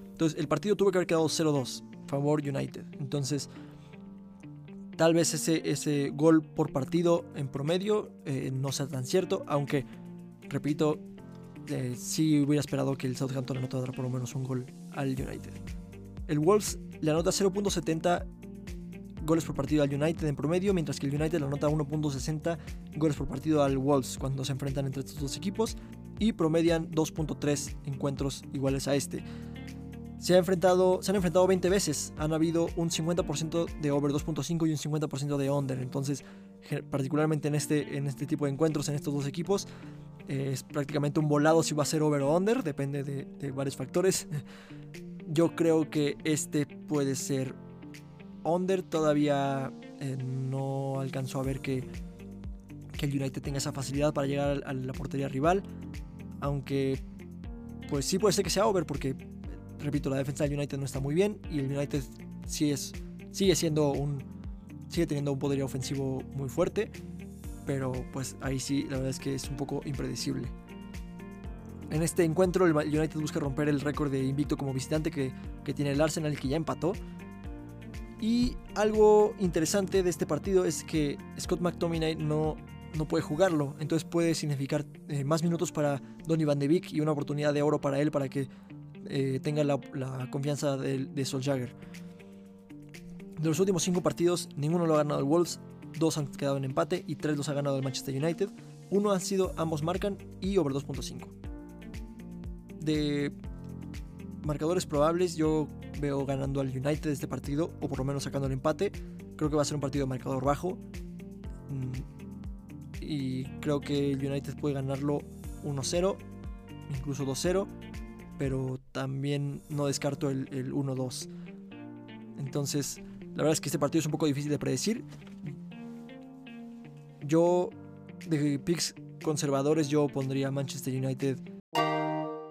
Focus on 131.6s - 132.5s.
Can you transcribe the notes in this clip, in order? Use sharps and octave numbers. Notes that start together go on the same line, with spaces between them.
D#3 G4 F5 A#5